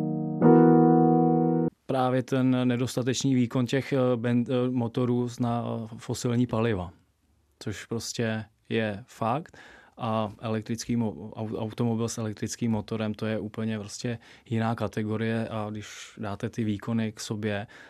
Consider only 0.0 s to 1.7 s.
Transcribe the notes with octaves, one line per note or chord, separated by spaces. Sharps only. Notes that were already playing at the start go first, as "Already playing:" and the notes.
Already playing: D#3 F#3 A#3 D#4
E3 B3 F#4 A#4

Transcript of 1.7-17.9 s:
právě ten nedostatečný výkon těch motorů na fosilní paliva. Což prostě je fakt a elektrický automobil s elektrickým motorem, to je úplně prostě jiná kategorie. A když dáte ty výkony k sobě,